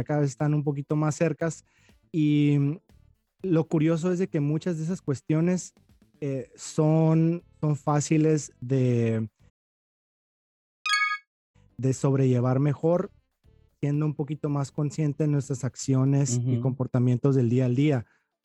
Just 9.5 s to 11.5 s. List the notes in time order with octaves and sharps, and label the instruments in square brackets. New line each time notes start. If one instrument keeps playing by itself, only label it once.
[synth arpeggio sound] D#6
G#6
C#7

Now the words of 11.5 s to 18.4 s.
de sobrellevar mejor siendo un poquito más consciente de nuestras acciones y comportamientos del día al día.